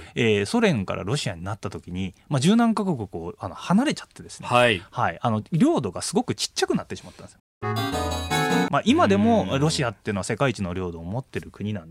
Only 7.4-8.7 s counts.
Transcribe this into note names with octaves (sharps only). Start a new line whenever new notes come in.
A2 F#4 G#4
C#3 G4 F5
E2 D3 B3 D#4
C#4
D#3 C4 F#4 A4 C#5 F#5 G#5
F#2 A#2 F3 B3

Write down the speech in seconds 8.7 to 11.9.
まあ、今でもロシアっていうのは世界一の領土を持ってる国なん。